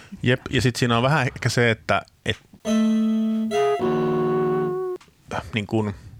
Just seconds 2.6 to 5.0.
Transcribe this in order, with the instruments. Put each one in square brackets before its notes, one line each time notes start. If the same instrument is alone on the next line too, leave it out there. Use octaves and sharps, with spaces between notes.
[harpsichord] A3 D#5 E5
[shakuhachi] G#4 [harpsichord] E5 F5
[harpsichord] A#1 D#2 [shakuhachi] F#4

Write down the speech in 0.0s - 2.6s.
Jep, ja sitten siinä on vähän ehkä se, että